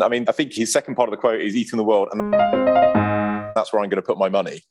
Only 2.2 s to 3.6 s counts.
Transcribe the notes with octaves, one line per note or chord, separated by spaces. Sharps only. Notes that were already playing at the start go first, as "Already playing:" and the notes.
Already playing: G#3
D#5
F5
C4
D#5
F5
D#5
G#2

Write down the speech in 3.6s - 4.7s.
that's where I'm going to put my money.